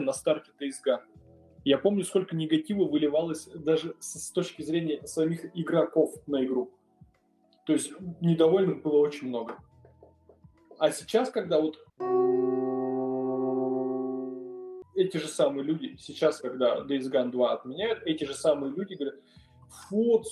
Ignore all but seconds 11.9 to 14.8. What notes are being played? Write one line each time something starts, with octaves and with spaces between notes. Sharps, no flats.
C3 F#4